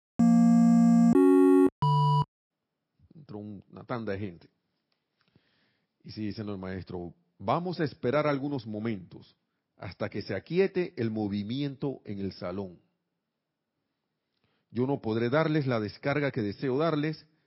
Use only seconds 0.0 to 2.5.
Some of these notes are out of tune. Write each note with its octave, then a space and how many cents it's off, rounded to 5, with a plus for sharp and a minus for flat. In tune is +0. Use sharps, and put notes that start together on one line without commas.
F3 +0 A#3 +0
C#4 +5 F#4 +0
D3 +0 B5 -10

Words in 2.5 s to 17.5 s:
entró una tanda de gente. Y sigue diciendo el maestro, vamos a esperar algunos momentos hasta que se aquiete el movimiento en el salón yo no podré darles la descarga que deseo darles